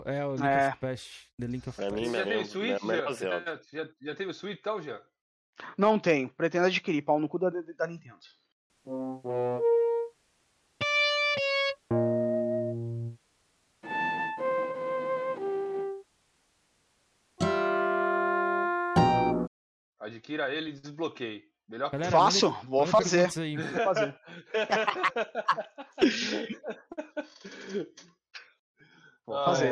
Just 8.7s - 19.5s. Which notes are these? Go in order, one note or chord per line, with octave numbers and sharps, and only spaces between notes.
C3
B2
A#4
D5
C#5
A#2 D#5
A5
C5
C5
G4
G3 F4 E5
A#1 B2 G5 A#5